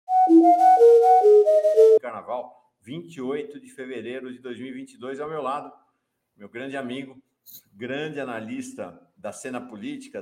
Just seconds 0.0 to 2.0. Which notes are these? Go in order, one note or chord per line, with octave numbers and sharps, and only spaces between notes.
F#5
E4
F5
F#5
A#4
F#5
G#4
D#5
D#5
A4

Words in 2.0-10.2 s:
carnaval, 28 de fevereiro de 2022. Ao meu lado, meu grande amigo, grande analista da cena política,